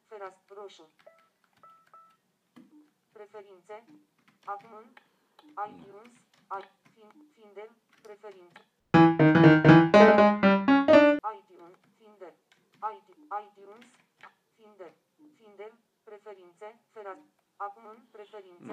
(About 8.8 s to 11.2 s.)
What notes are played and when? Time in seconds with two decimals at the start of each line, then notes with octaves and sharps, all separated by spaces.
8.94 E3
9.19 D#3
9.35 E3
9.43 D#3
9.64 D#3
9.68 E3
9.94 G#3
10.00 A3
10.08 G#3
10.18 G#3
10.43 G3
10.68 C#4
10.88 D#4
10.93 D4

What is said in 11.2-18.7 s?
iTunes. Finder. IT, iTunes. Finder. Finder. Preferințe. Fereastră. Acum în preferințe.